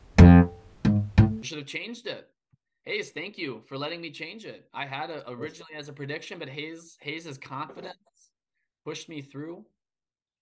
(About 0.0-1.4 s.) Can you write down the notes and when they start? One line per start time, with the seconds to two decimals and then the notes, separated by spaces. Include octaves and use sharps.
0.18 F2
0.85 G#2
1.18 A2